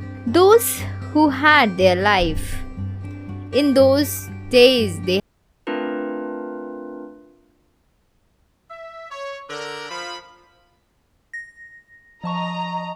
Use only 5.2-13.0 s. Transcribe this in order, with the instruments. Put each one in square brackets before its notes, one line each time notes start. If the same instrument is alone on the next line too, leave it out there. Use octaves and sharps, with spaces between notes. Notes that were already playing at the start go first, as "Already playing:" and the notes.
[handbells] A3 C4 D4 F4 A#4 B4
[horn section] E5
C#5
D3 A#4
F3 B5
[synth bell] A#6
[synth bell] F3 A5 C#6 [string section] D#5 A#5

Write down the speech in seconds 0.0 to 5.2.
Those who had their life, in those days, they